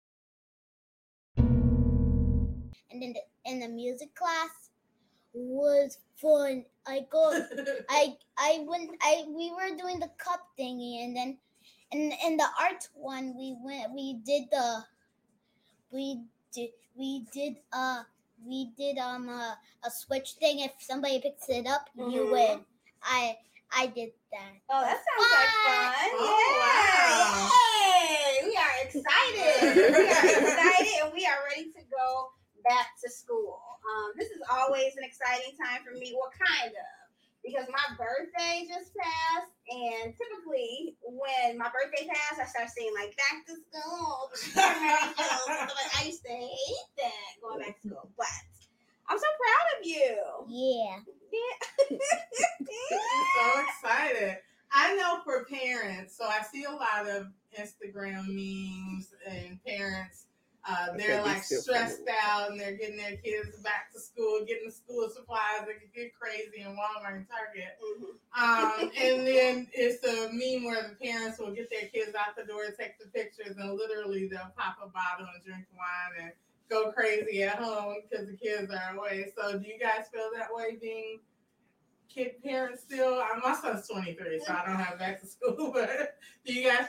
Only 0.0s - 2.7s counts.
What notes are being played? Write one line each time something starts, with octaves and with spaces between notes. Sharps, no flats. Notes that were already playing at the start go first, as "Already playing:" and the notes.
D#1 C2 B2 A#3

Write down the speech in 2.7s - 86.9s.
And then the, in the music class was fun. I go I I went I we were doing the cup thingy and then in in the art one we went we did the we did we did uh we did um a, a switch thing if somebody picks it up you Mhm. win. I I did that. Oh, that sounds like fun. Oh, Yay! We are excited. we are excited and we are ready to go back to school. Um, this is always an exciting time for me. Well, kind of. Because my birthday just passed, and typically when my birthday passed, I start saying like back to school. I used to hate that going back to school, but I'm so proud of you. Yeah. Yeah. so excited. I know for parents, so I see a lot of Instagram memes and parents. Uh, they're like stressed out and they're getting their kids back to school, getting the school supplies. They could get crazy in Walmart and Target. Mhm. Um, and then it's a meme where the parents will get their kids out the door, take the pictures, and literally they'll pop a bottle and drink wine and go crazy at home because the kids are away. So, do you guys feel that way being kid parents still? Uh, My son's 23, so I don't have back to school, but do you guys